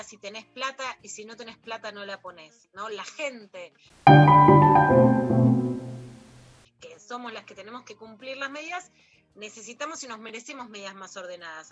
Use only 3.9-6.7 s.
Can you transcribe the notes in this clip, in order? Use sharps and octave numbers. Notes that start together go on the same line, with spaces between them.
D3 G3 D4 G5
B5
D3 G3 D4 B5
A5
G5
B2 A3 C4 C5
B2 A3 C4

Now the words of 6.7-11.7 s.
que somos las que tenemos que cumplir las medidas, necesitamos y nos merecemos medidas más ordenadas.